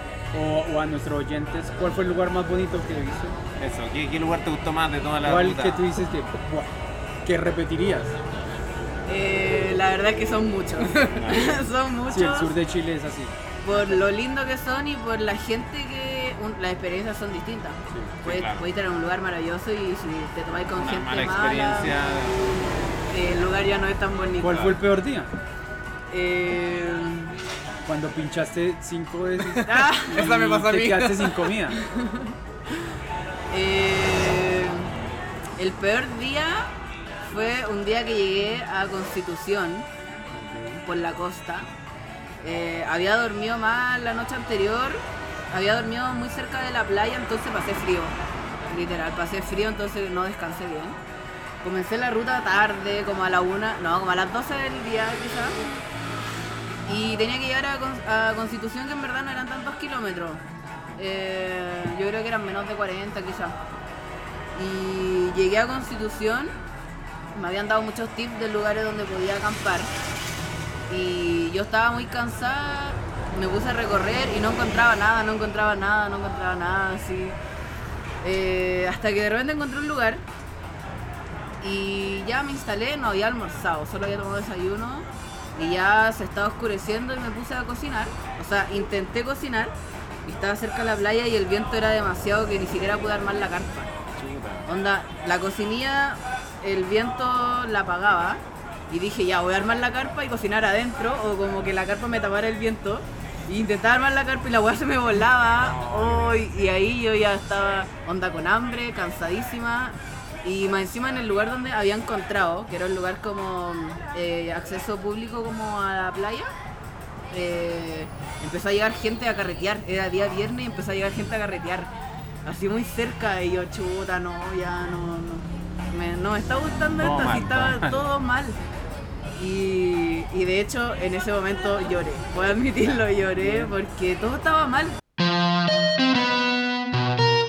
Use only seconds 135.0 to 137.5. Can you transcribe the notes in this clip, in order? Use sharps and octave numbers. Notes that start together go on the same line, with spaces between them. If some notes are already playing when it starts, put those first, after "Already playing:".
F3
D#5
C4
B3
B2
A#4